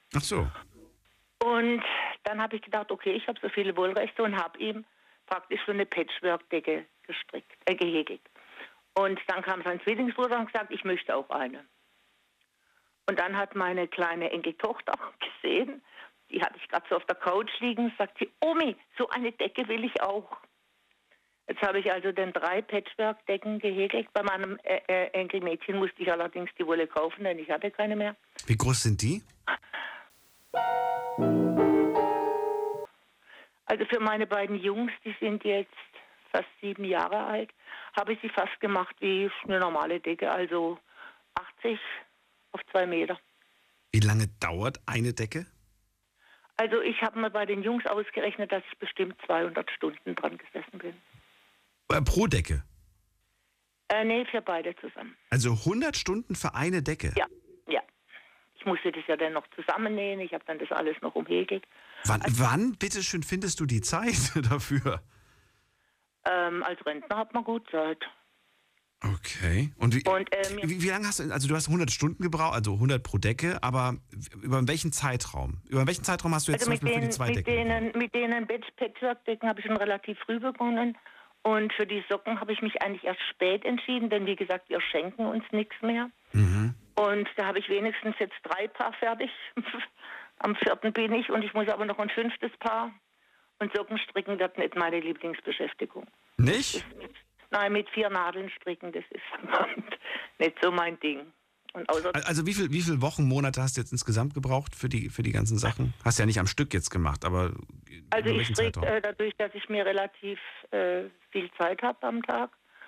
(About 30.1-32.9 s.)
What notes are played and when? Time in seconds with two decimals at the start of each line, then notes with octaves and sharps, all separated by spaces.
30.54 B4 F5 F#5 A#5
31.18 A#2 F3 D#4 G4 B4 E5
31.57 D#4 G4 A4
31.95 G#4 A4 D5 G5 G#5 A#5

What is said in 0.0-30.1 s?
Ach so. Und dann habe ich gedacht, okay, ich habe so viele Wohlrechte und habe ihm praktisch so eine Patchwork-Decke gestrickt, äh, gehäkelt. Und dann kam sein Zwillingsbruder und gesagt, ich möchte auch eine. Und dann hat meine kleine Enkeltochter gesehen, die hatte ich gerade so auf der Couch liegen, sagt sie, Omi, so eine Decke will ich auch. Jetzt habe ich also den drei Patchwork-Decken gehäkelt. Bei meinem äh, äh, Enkelmädchen musste ich allerdings die Wolle kaufen, denn ich hatte keine mehr. Wie groß sind die?